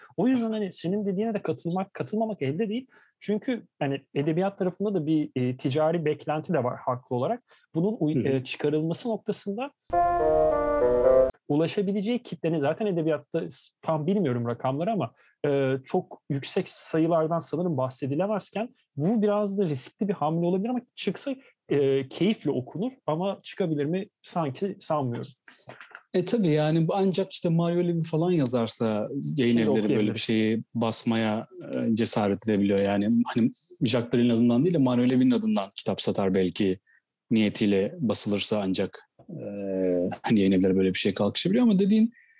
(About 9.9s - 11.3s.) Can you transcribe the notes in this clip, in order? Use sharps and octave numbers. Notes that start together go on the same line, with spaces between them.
F4
D#3
D4
B2
C3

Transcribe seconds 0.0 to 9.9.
O yüzden hani senin dediğine de katılmak, katılmamak elde değil. Çünkü hani edebiyat tarafında da bir e, ticari beklenti de var haklı olarak. Bunun e, çıkarılması noktasında